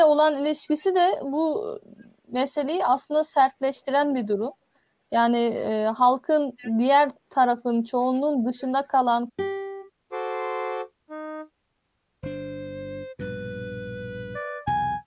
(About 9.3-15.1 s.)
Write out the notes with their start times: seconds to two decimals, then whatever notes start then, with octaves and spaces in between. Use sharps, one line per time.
9.39 G4
10.12 F#4 A4 C5 C6 D6
11.10 D#4
12.23 G1 D4 C5
13.19 A#1 G2 B2 B4
14.35 D5
14.67 B1 E2 C3 G#5